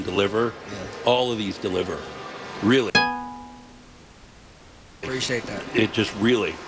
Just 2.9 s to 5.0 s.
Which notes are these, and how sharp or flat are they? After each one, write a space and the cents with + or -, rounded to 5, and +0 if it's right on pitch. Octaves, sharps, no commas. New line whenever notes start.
B3 +0 G#5 +0